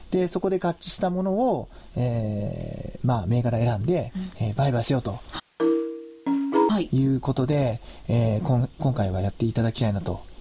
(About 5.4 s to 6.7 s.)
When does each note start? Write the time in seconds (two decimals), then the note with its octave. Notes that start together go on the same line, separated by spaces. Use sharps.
5.60 D4 E4 A#4
6.26 C#4
6.52 D4 E4 G#4 B4 A#5 B5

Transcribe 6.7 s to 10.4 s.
い。うことで、はい、えー、今回はやっていただきたいなと